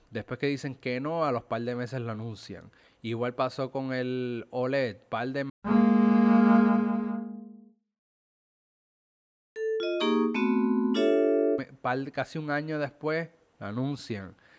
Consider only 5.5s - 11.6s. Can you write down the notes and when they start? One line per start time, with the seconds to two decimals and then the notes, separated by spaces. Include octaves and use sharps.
5.65 G#3 A#3
9.56 A4
9.80 F4 D#5
10.00 A#3 D#4 G4 G#4 C#6 D#6
10.34 A3 B3 C4 F#4
10.94 D4 F4 G4 A4 C#5 E5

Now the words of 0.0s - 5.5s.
Después que dicen que no, a los par de meses lo anuncian. Igual pasó con el OLED.